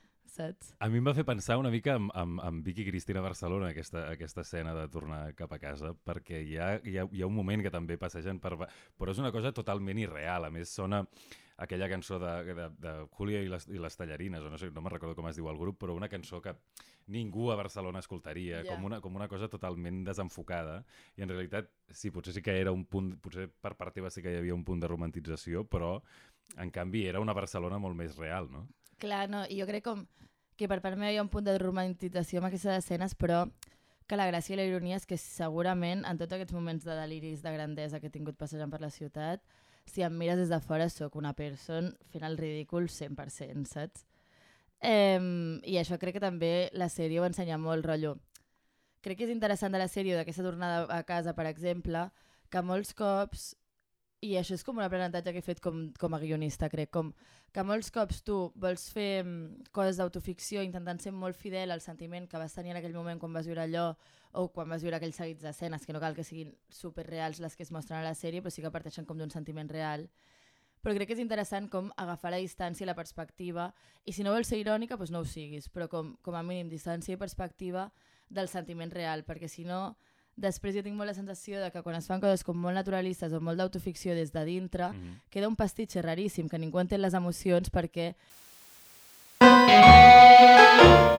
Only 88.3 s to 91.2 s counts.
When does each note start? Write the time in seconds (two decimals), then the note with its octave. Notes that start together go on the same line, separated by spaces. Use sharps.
89.41 B3 C5 B5
89.68 G#3 F#5
89.83 D#2 B3 B4 C#6
90.57 A4 G#5
90.79 D2 F4 A#4 D5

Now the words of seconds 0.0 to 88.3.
Saps? A mi em va fer pensar una mica amb, amb, amb Vicky Cristina a Barcelona, aquesta, aquesta escena de tornar cap a casa, perquè hi ha, hi ha, hi ha un moment que també passegen per... Però és una cosa totalment irreal. A més, sona aquella cançó de, de, de Julia i les, i les tallarines, o no sé, no me'n recordo com es diu el grup, però una cançó que ningú a Barcelona escoltaria, Ja. com, una, com una cosa totalment desenfocada. I en realitat, sí, potser sí que era un punt... Potser per part teva sí que hi havia un punt de romantització, però en canvi era una Barcelona molt més real, no? Clar, no, i jo crec com que per part meva hi ha un punt de romantització amb aquestes escenes, però que la gràcia i la ironia és que segurament en tots aquests moments de deliris de grandesa que he tingut passejant per la ciutat, si em mires des de fora sóc una persona fent el ridícul 100%, saps? Eh, I això crec que també la sèrie ho ensenya molt, rotllo. Crec que és interessant de la sèrie d'aquesta tornada a casa, per exemple, que molts cops i això és com un aprenentatge que he fet com, com a guionista, crec, com que molts cops tu vols fer mm, coses d'autoficció intentant ser molt fidel al sentiment que vas tenir en aquell moment quan vas viure allò o quan vas viure aquells seguits d'escenes, que no cal que siguin superreals les que es mostren a la sèrie, però sí que parteixen com d'un sentiment real. Però crec que és interessant com agafar la distància i la perspectiva, i si no vols ser irònica, doncs no ho siguis, però com, com a mínim distància i perspectiva del sentiment real, perquè si no Després jo tinc molt la sensació de que quan es fan coses com molt naturalistes o molt d'autoficció des de dintre, mm -hmm. queda un pastitxe raríssim, que ningú entén les emocions perquè